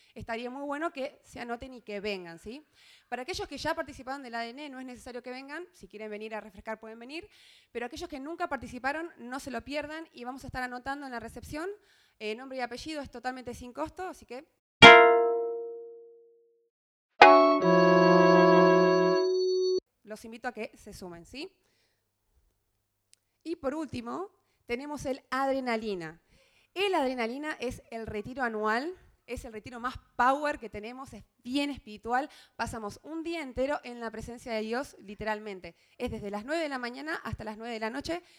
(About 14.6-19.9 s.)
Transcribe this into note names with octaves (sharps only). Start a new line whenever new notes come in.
E4 F4 A#4
F#3 D4 E5 G#5 C#6
F3 E4 F#4 C#5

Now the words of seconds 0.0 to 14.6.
estaría muy bueno que se anoten y que vengan, ¿sí? Para aquellos que ya participaron del ADN, no es necesario que vengan, si quieren venir a refrescar pueden venir, pero aquellos que nunca participaron, no se lo pierdan y vamos a estar anotando en la recepción eh, nombre y apellido es totalmente sin costo, así que